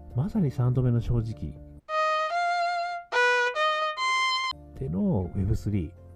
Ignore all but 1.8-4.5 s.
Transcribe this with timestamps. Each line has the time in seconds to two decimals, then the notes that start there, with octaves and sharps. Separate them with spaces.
1.91 D#5
2.33 F5
3.13 B4
3.57 D#5
3.99 C6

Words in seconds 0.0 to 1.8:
まさに3度目の正直、